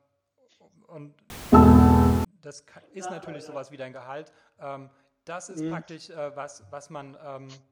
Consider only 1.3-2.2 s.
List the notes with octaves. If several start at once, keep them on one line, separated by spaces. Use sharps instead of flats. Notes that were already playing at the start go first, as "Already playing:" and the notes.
G#1 E2 B2 A4 A5 E6